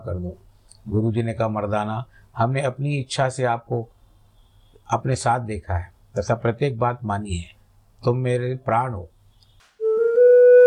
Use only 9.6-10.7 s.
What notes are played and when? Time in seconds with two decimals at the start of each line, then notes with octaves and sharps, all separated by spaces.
9.81 A4
9.98 A#4
10.16 B4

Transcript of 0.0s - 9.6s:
कर दो। गुरु जी ने कहा, मर्दाना, हमने अपनी इच्छा से आपको अपने साथ देखा है, तथा प्रत्येक बात मानी है। तुम मेरे प्राण हो।